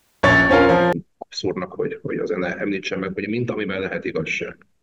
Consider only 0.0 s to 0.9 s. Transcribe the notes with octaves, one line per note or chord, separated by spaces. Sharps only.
A#1 C#4 C#5 A6
C4 C#4 F4 A#4
F3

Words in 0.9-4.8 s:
abszurdnak, hogy, hogy az említsem meg, hogy mint amiben lehet igazság,